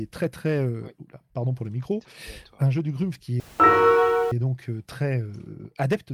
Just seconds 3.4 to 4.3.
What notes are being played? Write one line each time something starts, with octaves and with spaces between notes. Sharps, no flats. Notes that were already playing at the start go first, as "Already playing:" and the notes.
F#4 A#4 E6 A#6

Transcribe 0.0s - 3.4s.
est très très, euh, pardon pour le micro, un jeu du Grumpf qui